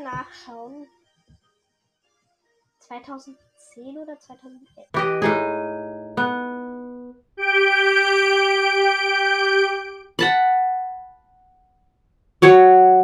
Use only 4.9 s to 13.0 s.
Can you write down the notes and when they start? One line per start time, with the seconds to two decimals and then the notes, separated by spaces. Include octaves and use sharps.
4.94 E3 G4 D#5
5.22 A2 D#4 G#4
6.17 B3
7.37 G4 G6 D7
10.19 F#5 A5 B5
12.42 F#3 F#4 C#5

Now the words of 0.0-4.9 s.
nachschauen. 2010 oder 2011?